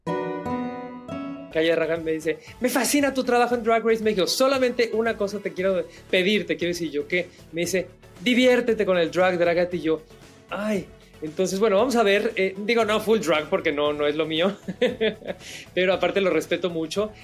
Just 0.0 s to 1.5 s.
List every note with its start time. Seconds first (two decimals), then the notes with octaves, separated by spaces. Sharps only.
0.07 D4 F#4 A#4 B4
0.46 B3 C4
1.08 C#4 E5